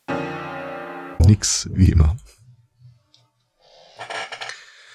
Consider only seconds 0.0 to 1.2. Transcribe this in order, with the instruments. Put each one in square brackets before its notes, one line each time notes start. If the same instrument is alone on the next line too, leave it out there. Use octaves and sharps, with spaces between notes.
[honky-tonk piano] F2 D3 D#3 F3 C#4